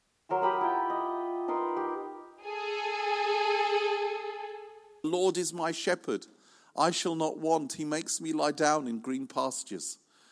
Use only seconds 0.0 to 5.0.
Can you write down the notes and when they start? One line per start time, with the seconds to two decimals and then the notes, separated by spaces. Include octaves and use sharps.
0.29 F#3 A#4 C6 E6
0.42 G4 B5 D#6
0.61 E4 F4 G5
0.90 D#5
1.48 D#4 A#4 B4 C6
1.77 G4
2.42 G#4 A4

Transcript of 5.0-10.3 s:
Lord is my shepherd. I shall not want. He makes me lie down in green pastures.